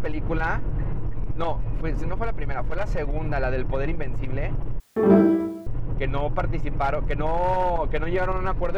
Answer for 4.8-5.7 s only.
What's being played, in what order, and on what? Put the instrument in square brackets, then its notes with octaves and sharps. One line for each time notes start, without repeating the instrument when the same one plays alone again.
[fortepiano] A3
G3
E4